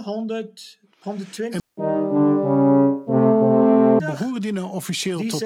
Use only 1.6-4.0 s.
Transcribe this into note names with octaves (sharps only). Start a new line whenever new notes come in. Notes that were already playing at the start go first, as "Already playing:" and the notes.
D#3 G3 D#4
D3 D4
C#3 C#4
C3 A3 C4
C3 C4